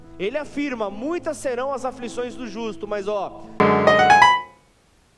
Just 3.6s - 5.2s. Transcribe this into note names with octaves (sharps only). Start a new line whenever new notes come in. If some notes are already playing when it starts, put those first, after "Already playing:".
Already playing: F#2 D3 G#3
D#5
F#5
G#5
B5